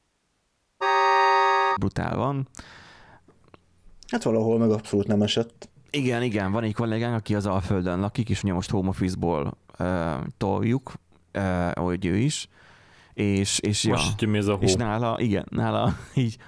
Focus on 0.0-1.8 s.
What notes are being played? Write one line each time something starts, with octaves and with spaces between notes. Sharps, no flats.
G4 C#5 A#5 D#6